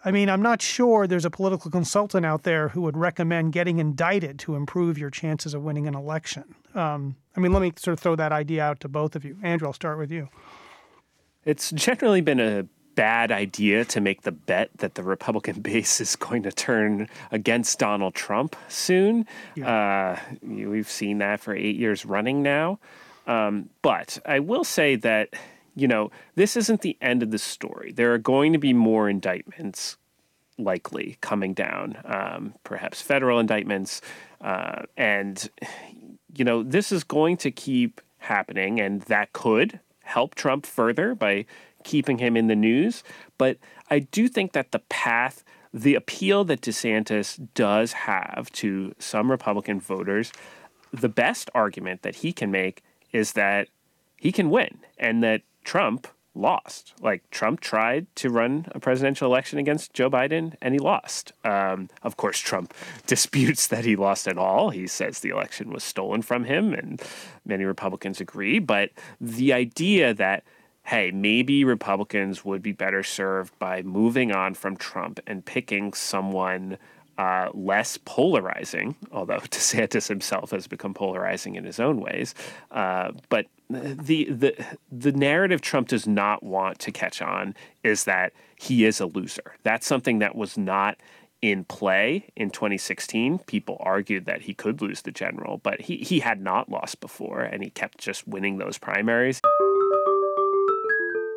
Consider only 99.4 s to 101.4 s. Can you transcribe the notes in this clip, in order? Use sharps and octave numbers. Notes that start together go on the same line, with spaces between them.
D5 D#6
G4
G4
E6
D5 D#6
G4 D6
D5
G4 D6
G4
A4 E6
A4
G#6
F4
A4 G6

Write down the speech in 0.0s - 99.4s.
I mean, I'm not sure there's a political consultant out there who would recommend getting indicted to improve your chances of winning an election. Um, I mean, let me sort of throw that idea out to both of you. Andrew, I'll start with you. It's generally been a bad idea to make the bet that the Republican base is going to turn against Donald Trump soon. Yeah. Uh, we've seen that for eight years running now. Um, but I will say that, you know, this isn't the end of the story. There are going to be more indictments likely coming down, um, perhaps federal indictments. Uh, and, you know, this is going to keep happening, and that could help Trump further by keeping him in the news. But I do think that the path, the appeal that DeSantis does have to some Republican voters, the best argument that he can make is that he can win and that Trump lost. Like Trump tried to run a presidential election against Joe Biden and he lost. Um, of course, Trump disputes that he lost at all. He says the election was stolen from him, and many Republicans agree. But the idea that hey, maybe Republicans would be better served by moving on from Trump and picking someone uh, less polarizing, although DeSantis himself has become polarizing in his own ways. Uh, but the the the narrative Trump does not want to catch on is that he is a loser. That's something that was not in play in 2016, people argued that he could lose the general, but he, he had not lost before and he kept just winning those primaries.